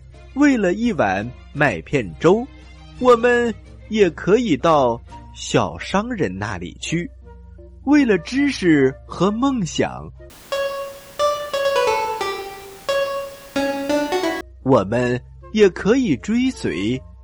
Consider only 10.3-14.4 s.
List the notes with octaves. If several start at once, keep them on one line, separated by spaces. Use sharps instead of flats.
C#5
D5
C#5
C#5
B4
A4
G4
C#5
C#4
D4
F#4
E4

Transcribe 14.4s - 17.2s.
我们也可以追随